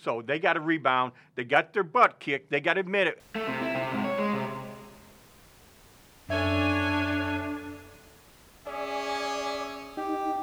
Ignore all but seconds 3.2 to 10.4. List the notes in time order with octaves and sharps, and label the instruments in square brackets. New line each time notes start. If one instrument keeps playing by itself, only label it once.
[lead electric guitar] A3
C3
E4
C3
G#2
C#5
G#3
C3
[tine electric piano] F#2 E5 [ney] D4 [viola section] A4 C#5 G#5
[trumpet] C#4 [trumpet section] G#4 E5 G#5 [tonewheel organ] D5
[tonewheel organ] D#4 [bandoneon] G4